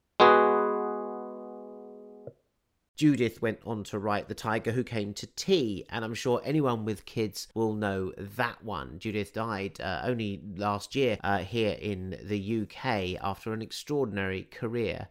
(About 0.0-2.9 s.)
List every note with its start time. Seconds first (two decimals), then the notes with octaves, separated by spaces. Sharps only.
0.20 G#3 B3 F#4 G#4 B4